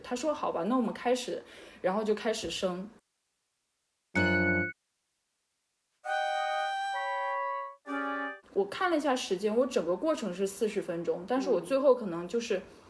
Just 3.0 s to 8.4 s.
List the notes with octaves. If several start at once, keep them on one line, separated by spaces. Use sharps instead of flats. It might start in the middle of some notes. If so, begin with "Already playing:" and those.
F#2 F3 D4 F#6 C#7
D#5 F#5 G5
C#5 B5
C#4 G4 G#4 D5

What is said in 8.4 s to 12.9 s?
我看了一下时间，我整个过程是四十分钟，但是我最后可能就是